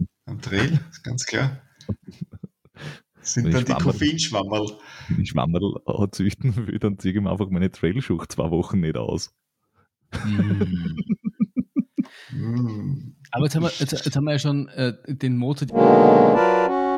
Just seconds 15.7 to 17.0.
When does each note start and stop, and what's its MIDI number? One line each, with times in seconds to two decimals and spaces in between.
15.71 16.34 47
15.71 16.34 50
15.71 16.34 51
15.71 16.34 54
15.71 16.34 56
15.71 16.34 58
16.34 16.66 54
16.34 16.66 65
16.34 16.66 70
16.34 16.66 71
16.34 16.66 74
16.34 16.66 81
16.66 16.95 61
16.66 16.95 66